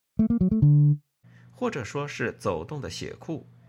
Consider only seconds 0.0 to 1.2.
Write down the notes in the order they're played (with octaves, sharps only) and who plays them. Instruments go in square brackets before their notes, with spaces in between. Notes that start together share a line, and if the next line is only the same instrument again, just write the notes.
[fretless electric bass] A3
A#3
F#3
A3
D3